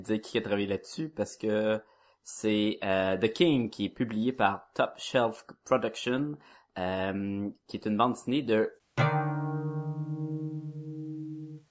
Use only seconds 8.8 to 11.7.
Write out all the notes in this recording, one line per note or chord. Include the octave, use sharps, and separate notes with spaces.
D3 D#3 D5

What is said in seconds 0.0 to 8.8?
dire qui a travaillé là-dessus parce que c'est euh, The King qui est publié par Top Shelf Production, euh, qui est une bande dessinée de